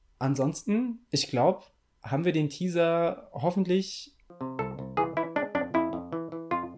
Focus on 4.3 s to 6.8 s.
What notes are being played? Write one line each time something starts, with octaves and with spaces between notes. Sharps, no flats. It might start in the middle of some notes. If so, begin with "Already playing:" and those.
Already playing: F3
C3
C2 A4
C2
E3 G#4
E3 E4
G#3 D4
F2 D4
F2 E4
F2
E3
E3
F2 F4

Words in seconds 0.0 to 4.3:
Ansonsten, ich glaube, haben wir den Teaser hoffentlich